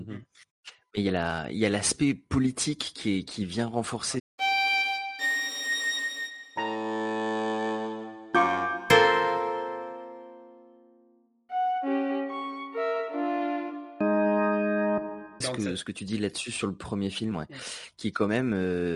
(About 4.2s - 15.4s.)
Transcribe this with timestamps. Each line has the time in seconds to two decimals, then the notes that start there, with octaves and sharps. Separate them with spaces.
4.40 G5
5.20 A#6
6.57 A2 A#5
8.35 F#2 F4 C#6 D6 G6
8.90 A#3 C4 F4 A4 A#4 C5
11.51 F#5
11.84 C#4 G4
12.30 C#6
12.74 A#4 E5
13.11 D4 F4
14.01 G#3 D#4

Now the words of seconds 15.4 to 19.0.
ce que ce que tu dis là-dessus sur le premier film, ouais, qui est quand même